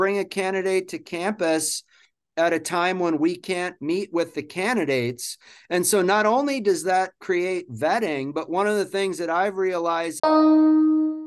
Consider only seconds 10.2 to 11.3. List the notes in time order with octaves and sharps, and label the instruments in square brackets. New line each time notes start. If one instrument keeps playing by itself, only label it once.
[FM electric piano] D#4 D#5